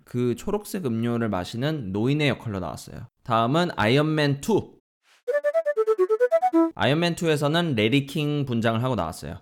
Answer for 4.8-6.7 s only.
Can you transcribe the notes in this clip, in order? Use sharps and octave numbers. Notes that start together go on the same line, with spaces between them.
B4
D5
D5
E5
D5
A4
A4
F#4
A4
B4
E5
F#5
E4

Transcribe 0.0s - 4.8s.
그 초록색 음료를 마시는 노인의 역할로 나왔어요. 다음은 아이언맨 2.